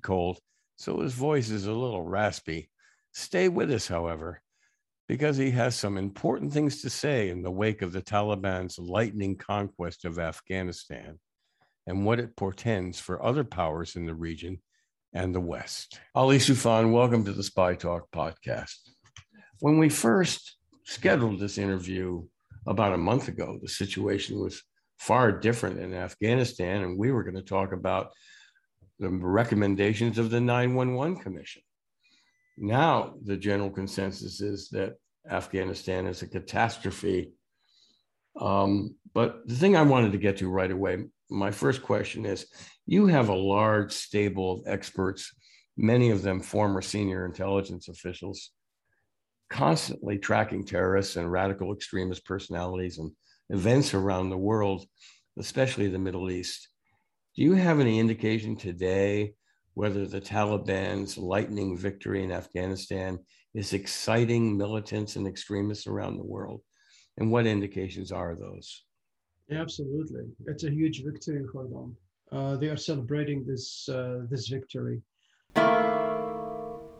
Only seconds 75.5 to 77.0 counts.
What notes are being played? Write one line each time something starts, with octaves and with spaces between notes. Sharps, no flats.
D#3 A3 A#3 E4